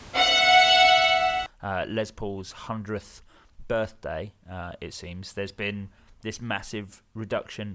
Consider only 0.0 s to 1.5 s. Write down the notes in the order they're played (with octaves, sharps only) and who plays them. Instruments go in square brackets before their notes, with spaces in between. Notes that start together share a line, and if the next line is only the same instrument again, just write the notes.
[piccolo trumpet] E5 [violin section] F#5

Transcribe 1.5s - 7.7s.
uh, Les Paul's hundredth birthday, uh, it seems there's been this massive reduction